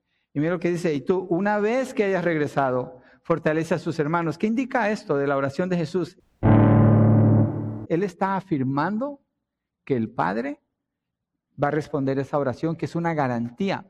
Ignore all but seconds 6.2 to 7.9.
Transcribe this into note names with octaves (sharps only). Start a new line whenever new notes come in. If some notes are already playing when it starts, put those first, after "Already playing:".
G1 A2 D3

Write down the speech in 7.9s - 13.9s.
Él está afirmando que el Padre va a responder esa oración, que es una garantía.